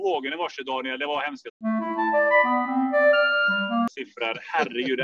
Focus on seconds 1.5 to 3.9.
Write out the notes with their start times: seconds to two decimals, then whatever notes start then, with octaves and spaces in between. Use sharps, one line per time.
1.64 A3
1.80 E4
1.98 A5
2.13 D5
2.31 B5
2.45 B3
2.66 C4
2.93 D5
3.13 F6
3.49 G3
3.69 A#3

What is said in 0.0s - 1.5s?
vågen i morse, Daniel. Det var hemska